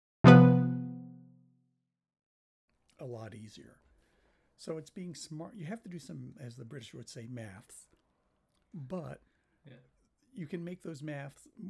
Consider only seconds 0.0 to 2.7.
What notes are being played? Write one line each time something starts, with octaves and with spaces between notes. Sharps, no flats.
C3 F3 B3 B4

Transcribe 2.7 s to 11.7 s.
a lot easier. So it's being smart. You have to do some, as the British would say, maths, but yeah. you can make those maths